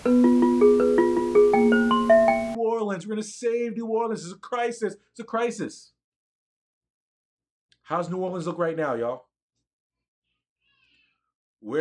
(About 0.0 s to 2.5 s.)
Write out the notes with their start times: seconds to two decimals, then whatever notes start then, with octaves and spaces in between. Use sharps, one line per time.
0.06 B3 B4
0.24 F4
0.42 F4
0.61 G#4
0.80 B4
0.98 F4
1.17 F4
1.35 G#4
1.53 A#3 G5
1.72 C5
1.91 C6
2.10 E5
2.28 G5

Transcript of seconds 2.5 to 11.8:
Orleans. We're gonna save New Orleans. It's a crisis. It's a crisis. How's New Orleans look right now, y'all? Where